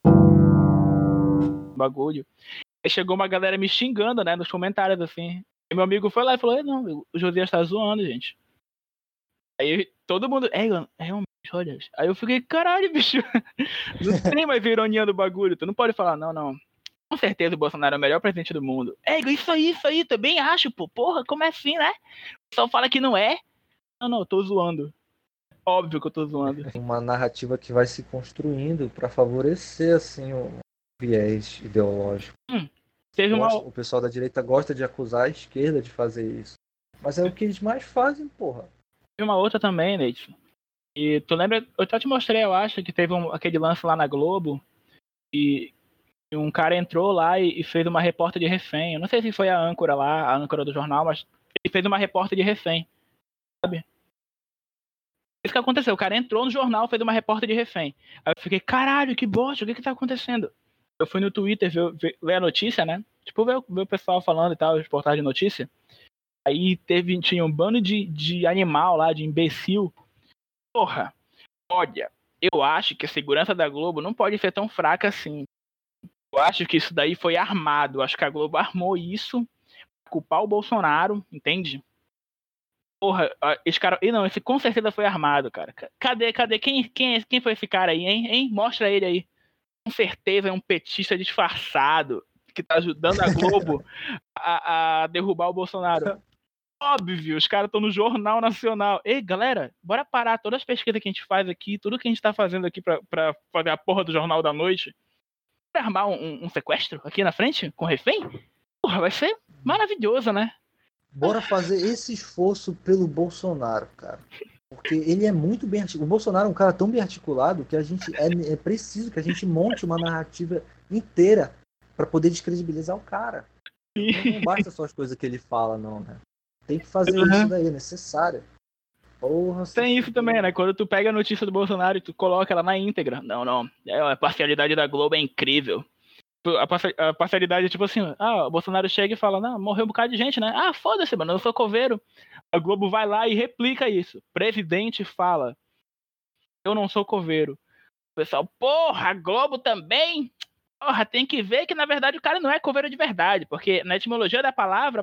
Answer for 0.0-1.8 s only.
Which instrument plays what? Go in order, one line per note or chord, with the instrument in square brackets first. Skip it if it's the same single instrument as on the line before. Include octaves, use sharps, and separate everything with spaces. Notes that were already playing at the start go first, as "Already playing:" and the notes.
[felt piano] D2 G2 E3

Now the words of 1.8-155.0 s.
bagulho. Aí chegou uma galera me xingando, né, nos comentários, assim. E meu amigo foi lá e falou, não, o Josias tá zoando, gente. Aí todo mundo, é, realmente, olha. Aí eu fiquei, caralho, bicho. Não tem mais ironia do bagulho. Tu não pode falar, não, não. Com certeza o Bolsonaro é o melhor presidente do mundo. É, isso aí, isso aí, também acho, pô. Porra, como é assim, né? O pessoal fala que não é. Não, não, eu tô zoando. Óbvio que eu tô zoando. Uma narrativa que vai se construindo para favorecer, assim, o viés ideológico. Hum, teve uma... O pessoal da direita gosta de acusar a esquerda de fazer isso. Mas é o que eles mais fazem, porra. Teve uma outra também, Neide. E tu lembra, eu até te mostrei, eu acho, que teve um, aquele lance lá na Globo e um cara entrou lá e, e, fez uma repórter de refém. Eu não sei se foi a âncora lá, a âncora do jornal, mas ele fez uma repórter de refém. Sabe? Isso que aconteceu. O cara entrou no jornal, fez uma repórter de refém. Aí eu fiquei, caralho, que bosta, o que que tá acontecendo? Eu fui no Twitter ver, ver, a notícia, né? Tipo, ver, ver, o pessoal falando e tal, reportagem de notícia. Aí teve, tinha um bando de, de animal lá, de imbecil. Porra, olha, eu acho que a segurança da Globo não pode ser tão fraca assim. Eu acho que isso daí foi armado. Eu acho que a Globo armou isso pra culpar o Bolsonaro, entende? Porra, esse cara. E não, esse com certeza foi armado, cara. Cadê, cadê? Quem, quem, quem foi esse cara aí, hein? hein? Mostra ele aí. Com certeza é um petista disfarçado que tá ajudando a Globo a, a derrubar o Bolsonaro. Óbvio, os caras estão no Jornal Nacional. Ei, galera, bora parar todas as pesquisas que a gente faz aqui, tudo que a gente tá fazendo aqui pra, pra fazer a porra do Jornal da Noite. Pra armar um, um sequestro aqui na frente, com refém? Porra, vai ser maravilhoso, né? Bora fazer esse esforço pelo Bolsonaro, cara. Porque ele é muito bem articulado. O Bolsonaro é um cara tão bem articulado que a gente é, é preciso que a gente monte uma narrativa inteira para poder descredibilizar o cara. Não basta só as coisas que ele fala, não, né? Tem que fazer uhum. isso daí, é necessário. Porra, Tem isso também, né? Quando tu pega a notícia do Bolsonaro e tu coloca ela na íntegra. Não, não. É, a parcialidade da Globo é incrível a parcialidade é tipo assim, ah, o Bolsonaro chega e fala, não, morreu um bocado de gente, né? Ah, foda-se, mano, eu sou coveiro. A Globo vai lá e replica isso. Presidente fala, eu não sou coveiro. O pessoal, porra, a Globo também? Porra, tem que ver que na verdade o cara não é coveiro de verdade, porque na etimologia da palavra,